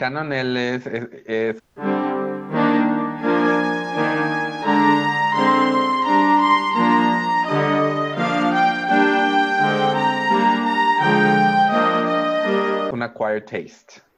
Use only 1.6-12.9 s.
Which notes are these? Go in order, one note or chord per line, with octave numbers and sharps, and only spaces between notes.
D3 G3 C4
D#3 A#3 D4
F3 A#3 D4 G#5
D#3 A#3 D4
D3 G#3 D4 A#5
D3 G#3 C4 C6
G3 D4 A#5
C6
F3 A#3 D4 A#5
D3 G3 D4 D#5
F3 A#3 D4 F5
G5
G3 A#3 D4 G5
D3 G#3 C4
A#5
G3 A#3 D4
A#5
D3 F3 G#3 G5
F3 A#3 D4 D#5
D#5
G3 A#3 D4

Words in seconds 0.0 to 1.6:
canon él es, es, es